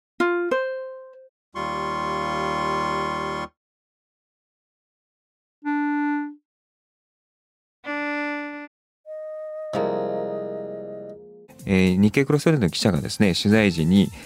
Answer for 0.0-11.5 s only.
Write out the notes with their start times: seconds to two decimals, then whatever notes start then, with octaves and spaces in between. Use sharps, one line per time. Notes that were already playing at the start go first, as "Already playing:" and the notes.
0.20 F4
0.51 C5
1.55 D#2 G3 F4 C6 C#6
5.65 D4
7.85 D4
9.07 D#5
9.74 C2 F3 G#3 A#3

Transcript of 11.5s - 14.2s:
えー日経クロスレンドの記者がですね取材時に、